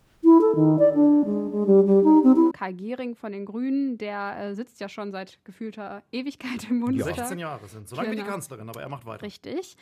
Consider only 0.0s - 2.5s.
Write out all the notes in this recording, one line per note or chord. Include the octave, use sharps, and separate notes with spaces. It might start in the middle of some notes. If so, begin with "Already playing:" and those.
E4
A4
D#3
D5
D4
G#3
G#3
G3
G3
D#4
C4
E4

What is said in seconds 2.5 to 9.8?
Kai Gehring von den Grünen, der äh, sitzt ja schon seit gefühlter Ewigkeit im Bundestag. 16 Jahre sind, solange wie die Genau. Kanzlerin, aber er macht weiter. Richtig.